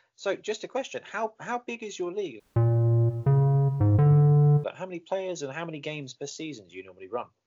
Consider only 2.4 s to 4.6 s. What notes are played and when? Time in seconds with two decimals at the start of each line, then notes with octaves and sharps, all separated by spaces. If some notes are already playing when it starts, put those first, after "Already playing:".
2.56 A#2
3.26 C#3
3.80 G#2
3.99 D3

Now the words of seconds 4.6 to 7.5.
Like, how many players and how many games per season do you normally run?